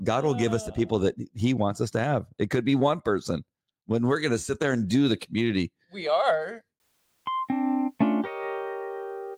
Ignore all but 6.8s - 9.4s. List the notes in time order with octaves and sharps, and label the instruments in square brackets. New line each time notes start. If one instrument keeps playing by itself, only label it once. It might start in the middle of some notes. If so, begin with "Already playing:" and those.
[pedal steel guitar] C6
C4 D4
A3 C#4 D4 F4
G4 A#4 C#5 D#5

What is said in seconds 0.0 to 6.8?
God will give us the people that He wants us to have. It could be one person. When we're going to sit there and do the community, We are